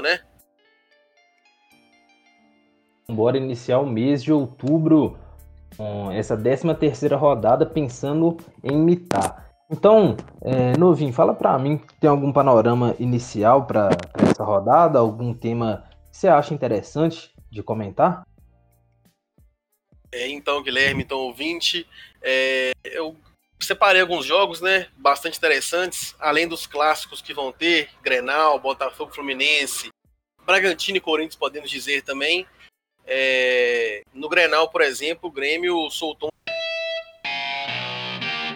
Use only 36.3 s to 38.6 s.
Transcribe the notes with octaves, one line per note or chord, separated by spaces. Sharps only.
E5
F5 G#5
B1 B2
A#3 G4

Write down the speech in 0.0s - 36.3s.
né? Bora iniciar o mês de outubro com essa 13 terceira rodada pensando em imitar. Então, é, Novinho, fala para mim, tem algum panorama inicial para essa rodada? Algum tema que você acha interessante de comentar? É, então, Guilherme, então ouvinte, é, eu separei alguns jogos, né, bastante interessantes, além dos clássicos que vão ter, Grenal, Botafogo, Fluminense, Bragantino e Corinthians, podemos dizer também. É, no Grenal, por exemplo, o Grêmio soltou